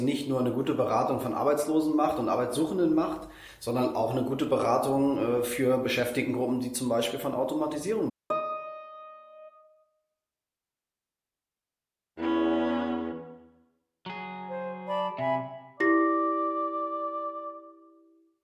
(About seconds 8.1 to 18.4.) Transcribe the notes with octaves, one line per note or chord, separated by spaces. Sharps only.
D#5
E2 B3 C#4 E4
F#3 G#4
C5
D5 A5 B5
C3 E5 G#5 B5
E4 G4 D5 A#6